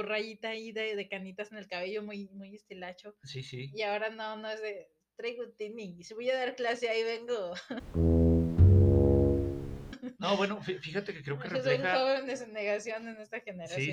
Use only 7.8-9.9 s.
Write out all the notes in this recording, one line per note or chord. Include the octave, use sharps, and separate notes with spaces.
E2
C#2 F#2 E4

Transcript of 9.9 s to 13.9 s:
No, bueno, fí- fíjate que creo que Soy refleja, joven de negación en esta sí,